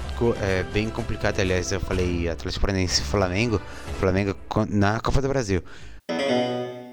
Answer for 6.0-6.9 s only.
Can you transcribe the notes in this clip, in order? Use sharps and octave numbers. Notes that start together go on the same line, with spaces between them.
E2
C#3
B2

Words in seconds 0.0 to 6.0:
é, bem complicado, aliás, eu falei Atlético Paranaense Flamengo, Flamengo na Copa do Brasil